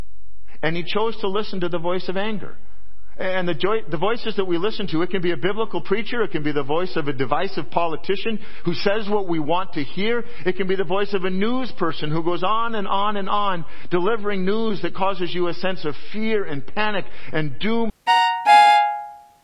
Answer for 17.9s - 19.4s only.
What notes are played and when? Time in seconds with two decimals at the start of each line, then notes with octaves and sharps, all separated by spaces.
18.07 F#5 A#5
18.46 F5 G#5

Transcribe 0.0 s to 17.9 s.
and he chose to listen to the voice of anger. And the, joy, the voices that we listen to, it can be a biblical preacher, it can be the voice of a divisive politician who says what we want to hear, it can be the voice of a news person who goes on and on and on, delivering news that causes you a sense of fear and panic and doom